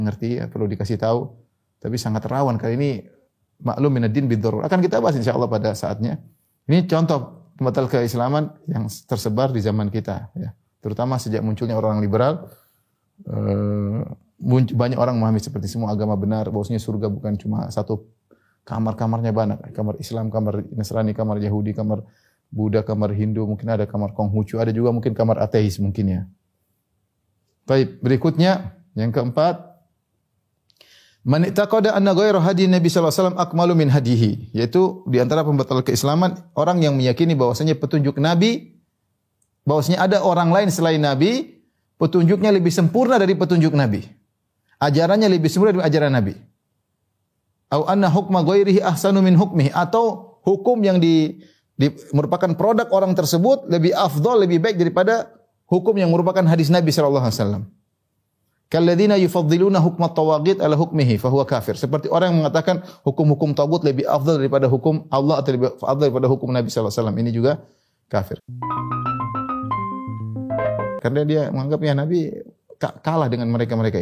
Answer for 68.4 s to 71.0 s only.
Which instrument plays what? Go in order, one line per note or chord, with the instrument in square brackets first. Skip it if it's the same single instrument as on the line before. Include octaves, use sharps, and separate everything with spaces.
[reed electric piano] B2
[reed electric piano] D#4 [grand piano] B5
[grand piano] D#6
[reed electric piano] B2 [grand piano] C6
[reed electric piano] B2 [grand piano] D#6
[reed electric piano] C4 [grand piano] E6
[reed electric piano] A2 [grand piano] C6
[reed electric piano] C4 [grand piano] E6
[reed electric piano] C4 [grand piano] D#6
[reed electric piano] A2
[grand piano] C6
[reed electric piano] G3
C4
A2
A2
C4
[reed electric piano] A2 [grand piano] E5
[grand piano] C5
[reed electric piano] A2 [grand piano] D#5
[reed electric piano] G3 [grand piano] C5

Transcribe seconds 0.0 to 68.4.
ngerti ya, perlu dikasih tahu. Tapi sangat rawan kali ini maklum minadin bidur. Akan kita bahas insya Allah pada saatnya. Ini contoh pembatal keislaman yang tersebar di zaman kita. Ya. Terutama sejak munculnya orang liberal. Eh, banyak orang memahami seperti semua agama benar. Bahwasanya surga bukan cuma satu kamar-kamarnya banyak. Kamar Islam, kamar Nasrani, kamar Yahudi, kamar Buddha, kamar Hindu, mungkin ada kamar Konghucu, ada juga mungkin kamar ateis mungkin ya. Baik, berikutnya yang keempat Man i'taqada anna ghayra hadi Nabi sallallahu alaihi wasallam akmalu min hadihi, yaitu di antara pembatal keislaman orang yang meyakini bahwasanya petunjuk Nabi bahwasanya ada orang lain selain Nabi, petunjuknya lebih sempurna dari petunjuk Nabi. Ajarannya lebih sempurna dari ajaran Nabi. Au anna hukma ghairihi ahsanu min hukmihi atau hukum yang di di, merupakan produk orang tersebut lebih afdol, lebih baik daripada hukum yang merupakan hadis Nabi sallallahu alaihi wasallam. Kalladzina yufaddiluna hukma tawagid ala hukmihi fahuwa kafir. Seperti orang yang mengatakan hukum-hukum tagut lebih afdal daripada hukum Allah atau lebih afdal daripada hukum Nabi sallallahu alaihi wasallam. Ini juga kafir.